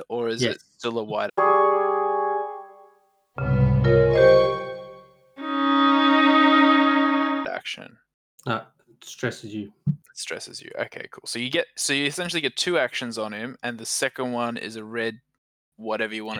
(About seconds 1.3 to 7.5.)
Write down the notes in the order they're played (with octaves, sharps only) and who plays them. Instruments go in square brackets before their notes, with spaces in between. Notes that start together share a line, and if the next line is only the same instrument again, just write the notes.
[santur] G3 G#4 C#6
[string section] C2 G#2 B3 [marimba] C#3
[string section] G#3 [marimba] F4 A#4 C#5
[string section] F#3 G5 C#6 [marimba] G4 C5 D#5
[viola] C#4 D#4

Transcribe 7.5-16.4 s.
action? No, it stresses you. It stresses you. Okay, cool. So you get so you essentially get two actions on him, and the second one is a red, whatever you want